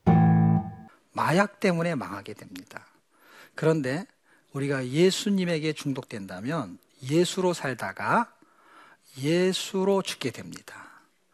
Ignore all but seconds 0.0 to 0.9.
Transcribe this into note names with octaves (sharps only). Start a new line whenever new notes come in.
A2 E3 F#5 G5